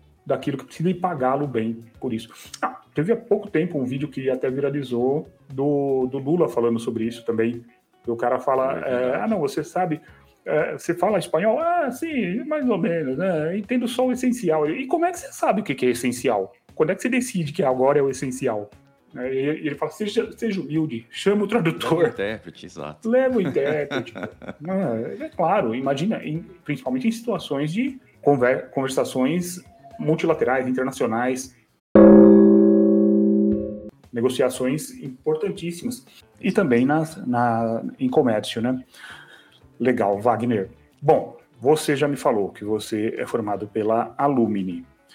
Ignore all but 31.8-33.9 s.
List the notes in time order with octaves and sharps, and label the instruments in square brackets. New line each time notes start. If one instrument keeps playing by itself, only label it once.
[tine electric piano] G#3 E4 G4 C5 C#5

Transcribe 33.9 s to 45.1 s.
negociações importantíssimas. E também nas, na, em comércio, né? Legal, Wagner. Bom, você já me falou que você é formado pela Alumni.